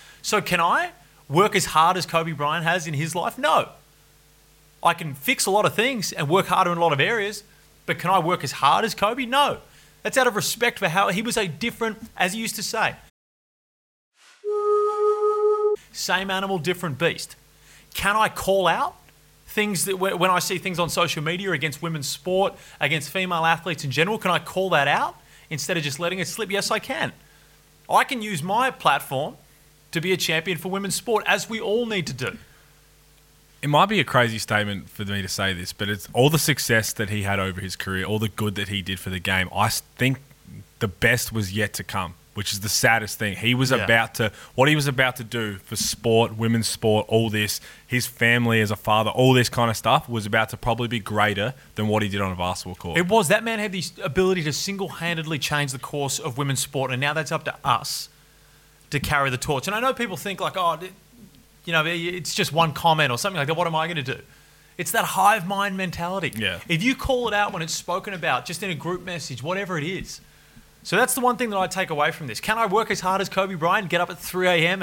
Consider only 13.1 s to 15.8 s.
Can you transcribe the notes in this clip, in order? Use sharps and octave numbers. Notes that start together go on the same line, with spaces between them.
G#4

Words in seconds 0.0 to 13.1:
So can I work as hard as Kobe Bryant has in his life? No. I can fix a lot of things and work harder in a lot of areas, but can I work as hard as Kobe? No. That's out of respect for how he was a different, as he used to say,